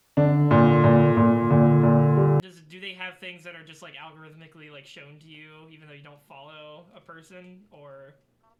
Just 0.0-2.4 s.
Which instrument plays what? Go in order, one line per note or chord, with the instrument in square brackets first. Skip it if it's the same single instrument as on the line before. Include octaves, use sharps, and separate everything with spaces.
[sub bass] D3 [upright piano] D4
[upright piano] A#2
A#2
A#2
[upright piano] A#2 [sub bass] D3
[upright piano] A#2
G3